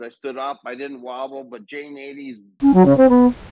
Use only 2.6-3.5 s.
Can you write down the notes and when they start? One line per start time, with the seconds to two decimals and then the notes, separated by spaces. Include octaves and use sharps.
2.62 C#4
2.73 F#3
2.85 C#3
2.97 C4
3.09 B3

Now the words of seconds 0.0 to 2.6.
I stood up. I didn't wobble, but Jay Nady,